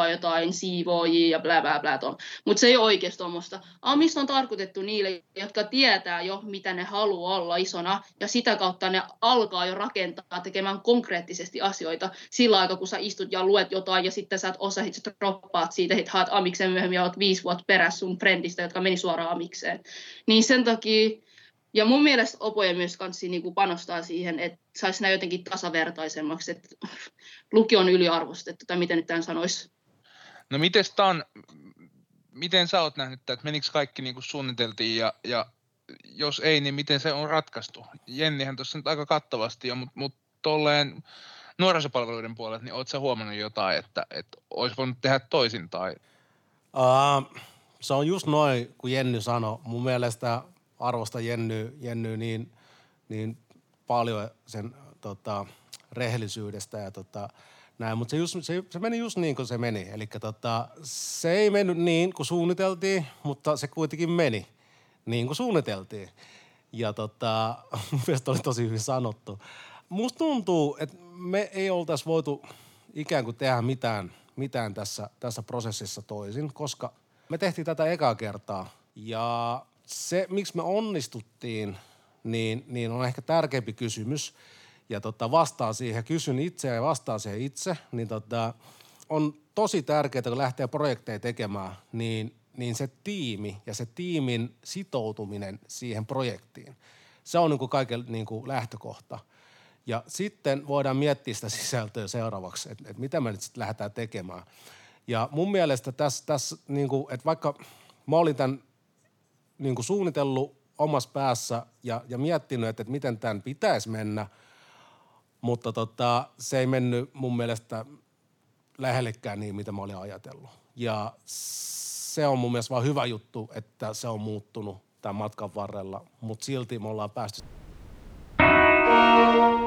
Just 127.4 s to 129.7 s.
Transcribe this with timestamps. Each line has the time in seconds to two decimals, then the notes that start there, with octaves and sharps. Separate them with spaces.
128.40 D#4 E4 F#4
128.87 A#3 A#4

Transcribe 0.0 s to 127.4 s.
vaan jotain siivoojia ja blä blä blä Mutta se ei ole oikeasti tuommoista. Amis on tarkoitettu niille, jotka tietää jo, mitä ne haluaa olla isona, ja sitä kautta ne alkaa jo rakentaa tekemään konkreettisesti asioita sillä aikaa, kun sä istut ja luet jotain, ja sitten sä et osaa, että droppaat siitä, että haet amiksen myöhemmin ja oot viisi vuotta perässä sun friendistä, jotka meni suoraan amikseen. Niin sen takia ja mun mielestä opoja myös kansi niin kuin panostaa siihen, että saisi nämä jotenkin tasavertaisemmaksi, että lukio on yliarvostettu, tai miten nyt tämän sanoisi. No miten on, miten sä oot nähnyt, että menikö kaikki niin kuin suunniteltiin, ja, ja jos ei, niin miten se on ratkaistu? Jennihän tuossa nyt aika kattavasti jo, mutta mut tolleen nuorisopalveluiden puolelta, niin ootko sä huomannut jotain, että, että olisi voinut tehdä toisin tai? Uh, se on just noin, kun Jenny sanoi. Mun mielestä arvostan Jenny, Jenny niin, niin paljon sen tota, rehellisyydestä ja tota, näin, mutta se, just, se, se, meni just niin kuin se meni. Eli tota, se ei mennyt niin kuin suunniteltiin, mutta se kuitenkin meni niin kuin suunniteltiin. Ja tota, mielestäni oli tosi hyvin sanottu. Musta tuntuu, että me ei oltaisi voitu ikään kuin tehdä mitään, mitään tässä, tässä prosessissa toisin, koska me tehtiin tätä ekaa kertaa. Ja se, miksi me onnistuttiin, niin, niin on ehkä tärkeämpi kysymys. Ja tota, vastaan siihen, kysyn itse ja vastaan siihen itse, niin tota, on tosi tärkeää, kun lähtee projekteja tekemään, niin, niin se tiimi ja se tiimin sitoutuminen siihen projektiin, se on niin kuin kaiken niin kuin lähtökohta. Ja sitten voidaan miettiä sitä sisältöä seuraavaksi, että, että mitä me nyt sitten lähdetään tekemään. Ja mun mielestä tässä, tässä niin kuin, että vaikka mä olin tämän niin kuin suunnitellut omassa päässä ja, ja miettinyt, että, että miten tämän pitäisi mennä, mutta tota, se ei mennyt mun mielestä lähellekään niin, mitä mä olin ajatellut. Ja se on mun mielestä vaan hyvä juttu, että se on muuttunut tämän matkan varrella, mutta silti me ollaan päästy